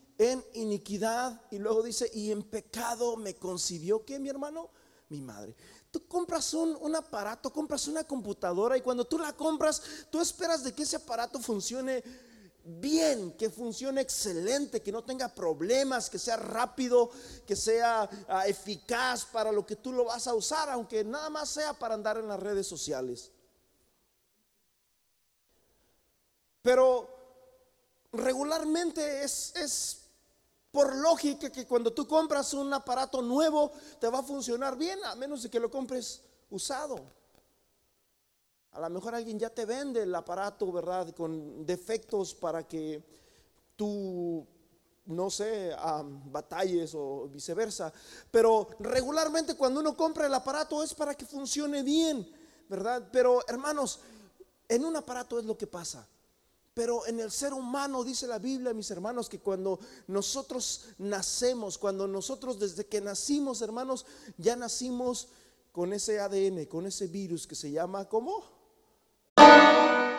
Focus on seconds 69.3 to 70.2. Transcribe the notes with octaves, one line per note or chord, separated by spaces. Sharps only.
B3 D4 D#4 B4